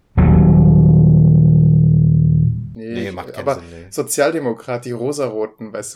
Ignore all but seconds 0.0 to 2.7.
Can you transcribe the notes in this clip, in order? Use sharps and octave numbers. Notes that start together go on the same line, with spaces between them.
D#1 D#2 F#3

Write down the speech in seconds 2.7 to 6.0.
nee. Nee, macht keinen aber Sinn, nee. Sozialdemokrat, die Rosaroten, weißt